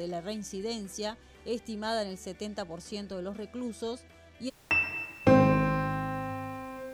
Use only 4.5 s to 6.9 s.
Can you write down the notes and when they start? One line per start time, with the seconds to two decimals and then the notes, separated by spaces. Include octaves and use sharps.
4.71 E7
5.27 G#1 C4